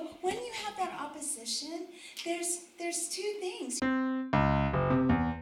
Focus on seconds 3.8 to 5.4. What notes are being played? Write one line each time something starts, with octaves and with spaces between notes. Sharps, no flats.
C4
C#2
F#1
C3
E2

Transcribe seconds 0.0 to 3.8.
when you have that opposition, there's there's two things.